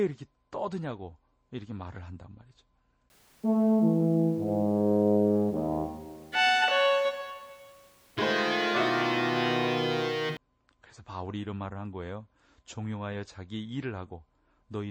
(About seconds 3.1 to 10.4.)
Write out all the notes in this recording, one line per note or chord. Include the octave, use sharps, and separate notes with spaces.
A3
E3
G#2
D#2
F#5 A5
C#5
D#3 G#3 A3 F4 C5
B2 E4 F#4 D5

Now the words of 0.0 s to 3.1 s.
이렇게 떠드냐고 이렇게 말을 한단 말이죠.